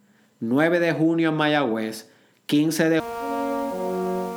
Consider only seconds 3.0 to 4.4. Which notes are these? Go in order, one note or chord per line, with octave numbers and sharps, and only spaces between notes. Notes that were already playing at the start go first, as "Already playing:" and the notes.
Already playing: A#3
C#4
F#3 A#3